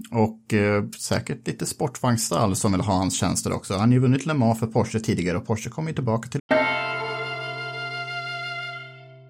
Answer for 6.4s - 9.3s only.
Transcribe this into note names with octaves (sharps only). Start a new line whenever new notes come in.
C3 C4 E4 F4 A4 D#5 F5 G6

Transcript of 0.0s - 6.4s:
Och eh, säkert lite sportvagnsstall som vill ha hans tjänster också. Han har ju vunnit Le Mans för Porsche tidigare och Porsche kommer ju tillbaka till